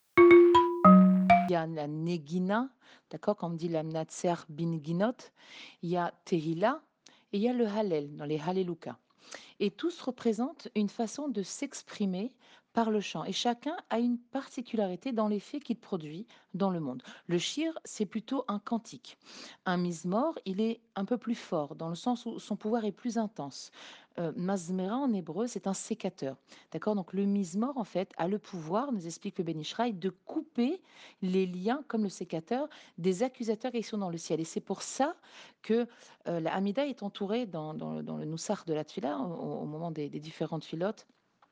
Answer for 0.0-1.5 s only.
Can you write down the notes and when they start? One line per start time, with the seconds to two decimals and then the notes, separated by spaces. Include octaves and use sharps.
0.17 F4
0.31 F4
0.55 B5
0.85 F#3
1.30 F5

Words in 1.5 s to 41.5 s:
y a la Negina, d'accord, comme dit la Mnatser bin Ginot, il y a Tehila, et il y a le Hallel, dans les Halleluka. Et tous représentent une façon de s'exprimer par le chant. Et chacun a une particularité dans l'effet qu'il produit dans le monde. Le shir, c'est plutôt un cantique. Un mismor, il est un peu plus fort, dans le sens où son pouvoir est plus intense. Euh, mazmera en hébreu, c'est un sécateur. D'accord? Donc le mismor, en fait, a le pouvoir, nous explique le Benishraï, de couper les liens, comme le sécateur, des accusateurs qui sont dans le ciel. Et c'est pour ça que euh, la Hamida est entourée dans, le Noussar de la Tfila, au, moment des, des différentes filotes